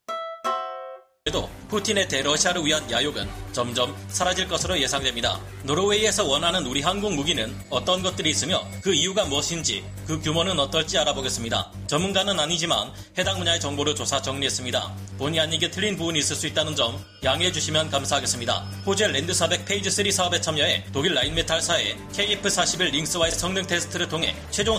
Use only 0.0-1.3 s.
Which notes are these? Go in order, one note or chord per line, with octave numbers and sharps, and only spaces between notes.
E5
F#4 C5 E5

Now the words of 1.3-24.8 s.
해도 푸틴의 대러시아를 위한 야욕은 점점 사라질 것으로 예상됩니다. 노르웨이에서 원하는 우리 한국 무기는 어떤 것들이 있으며 그 이유가 무엇인지 그 규모는 어떨지 알아보겠습니다. 전문가는 아니지만 해당 분야의 정보를 조사 정리했습니다. 본의 아니게 틀린 부분이 있을 수 있다는 점 양해해 주시면 감사하겠습니다. 호주의 Land 400 Phase 3 사업에 참여해 독일 Rheinmetall사의 KF41 Lynx와의 성능 테스트를 통해 최종